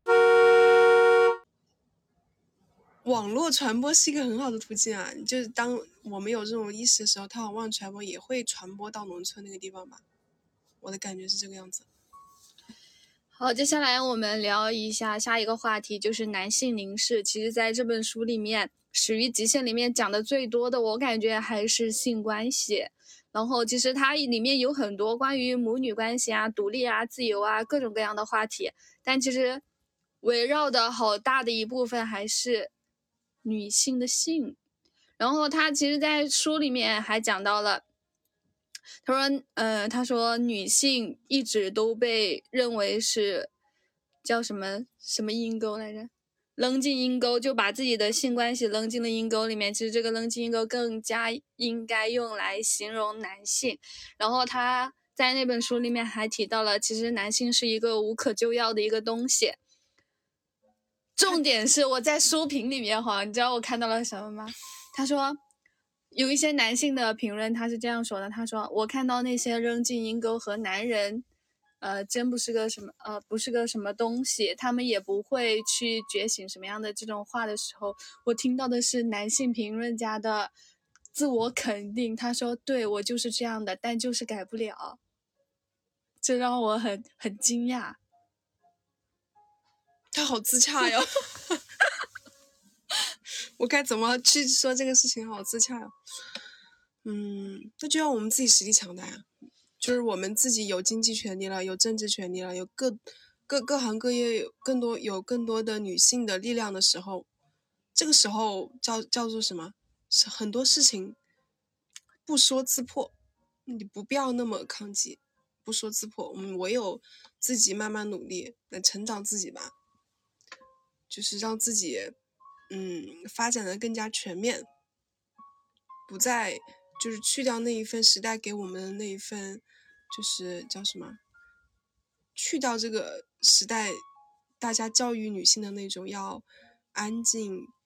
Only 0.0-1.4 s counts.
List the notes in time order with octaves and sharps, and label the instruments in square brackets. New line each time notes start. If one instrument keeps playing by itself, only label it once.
[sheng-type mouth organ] F#4 A#4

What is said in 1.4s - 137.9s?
网络传播是一个很好的途径啊。就是当我们有这种意识的时候，它往往传播也会传播到农村那个地方吧。我的感觉是这个样子。好，接下来我们聊一下下一个话题，就是男性凝视。其实，在这本书里面。《始于极限》里面讲的最多的，我感觉还是性关系。然后，其实它里面有很多关于母女关系啊、独立啊、自由啊各种各样的话题。但其实围绕的好大的一部分还是女性的性。然后他其实，在书里面还讲到了，他说：“呃，他说女性一直都被认为是叫什么什么阴沟来着？”扔进阴沟，就把自己的性关系扔进了阴沟里面。其实这个扔进阴沟更加应该用来形容男性。然后他在那本书里面还提到了，其实男性是一个无可救药的一个东西。重点是我在书评里面哈，你知道我看到了什么吗？他说有一些男性的评论，他是这样说的：他说我看到那些扔进阴沟和男人。呃，真不是个什么，呃，不是个什么东西，他们也不会去觉醒什么样的这种话的时候，我听到的是男性评论家的自我肯定。他说：“对我就是这样的，但就是改不了。”这让我很很惊讶。他好自洽哟，我该怎么去说这个事情？好自洽哟。嗯，那就要我们自己实力强大呀。就是我们自己有经济权利了，有政治权利了，有各各各行各业有更多有更多的女性的力量的时候，这个时候叫叫做什么？是很多事情不说自破，你不必要那么抗击，不说自破，我们唯有自己慢慢努力来成长自己吧，就是让自己嗯发展的更加全面，不再。就是去掉那一份时代给我们的那一份，就是叫什么？去掉这个时代大家教育女性的那种要安静、